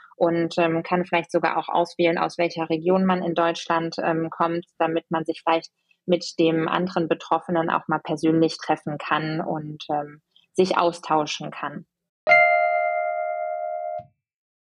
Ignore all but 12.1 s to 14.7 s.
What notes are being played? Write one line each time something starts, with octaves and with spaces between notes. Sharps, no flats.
D#5 F5 C7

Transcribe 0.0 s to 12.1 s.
und ähm, kann vielleicht sogar auch auswählen, aus welcher Region man in Deutschland ähm, kommt, damit man sich vielleicht mit dem anderen Betroffenen auch mal persönlich treffen kann und ähm, sich austauschen kann.